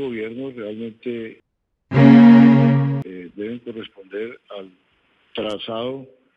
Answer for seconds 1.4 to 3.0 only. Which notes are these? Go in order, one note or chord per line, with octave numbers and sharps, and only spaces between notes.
C#3 A#3